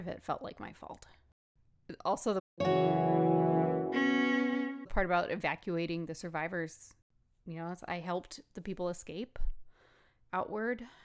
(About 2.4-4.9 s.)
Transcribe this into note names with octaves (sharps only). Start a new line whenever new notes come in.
F#1 E3 F#4 C#5
B3 C#4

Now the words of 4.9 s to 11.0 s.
part about evacuating the survivors you know i helped the people escape outward